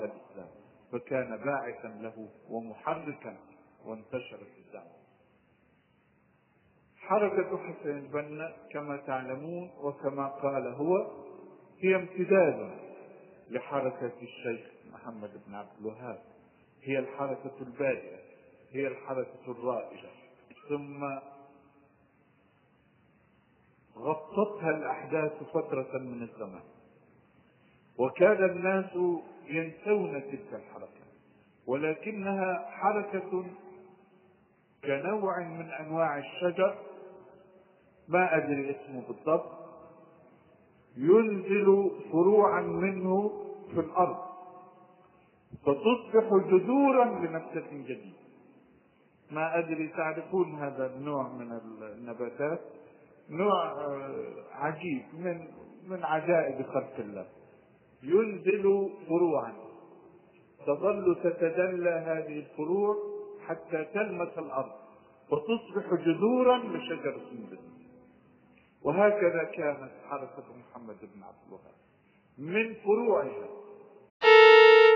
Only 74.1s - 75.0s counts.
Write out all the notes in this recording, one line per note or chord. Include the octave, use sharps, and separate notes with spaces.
A4 A#4